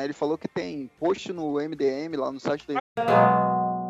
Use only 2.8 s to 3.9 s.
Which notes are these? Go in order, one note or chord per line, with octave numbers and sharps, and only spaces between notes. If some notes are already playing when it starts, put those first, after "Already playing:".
A#3
B2 F#3 G#3 B3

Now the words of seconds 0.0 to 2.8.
Ele falou que tem post no MDM lá no site do MDM.